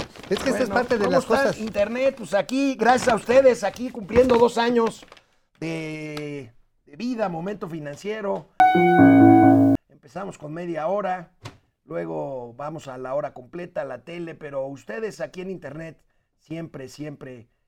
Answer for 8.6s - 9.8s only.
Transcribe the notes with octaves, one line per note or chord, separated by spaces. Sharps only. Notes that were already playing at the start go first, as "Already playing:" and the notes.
Already playing: F#5
F3
A1
A2
A1